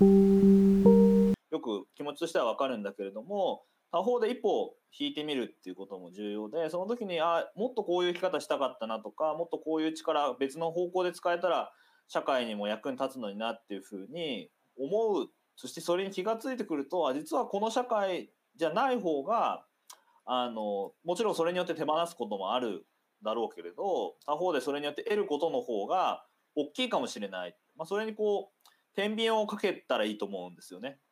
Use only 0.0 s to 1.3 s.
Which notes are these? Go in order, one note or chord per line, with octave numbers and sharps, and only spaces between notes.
G3 G4
G3
G3 A#4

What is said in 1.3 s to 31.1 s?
よく気持ちとしては分かるんだけれども他方で一歩引いてみるっていうことも重要でその時にあもっとこういう生き方したかったなとかもっとこういう力別の方向で使えたら社会にも役に立つのになっていうふうに思う。そしてそれに気が付いてくるとあ実はこの社会じゃない方があのもちろんそれによって手放すこともあるだろうけれど他方でそれによって得ることの方が大きいかもしれない、まあ、それにこう天秤をかけたらいいと思うんですよね。